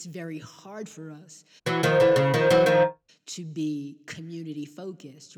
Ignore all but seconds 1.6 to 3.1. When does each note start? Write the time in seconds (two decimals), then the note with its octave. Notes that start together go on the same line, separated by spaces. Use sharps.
1.66 E3 F#3
1.83 D#3 F3
2.00 D3 E3
2.16 C#3
2.34 D#3 F3
2.50 E3 F#3
2.66 D#3 F3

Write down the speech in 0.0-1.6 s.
very hard for us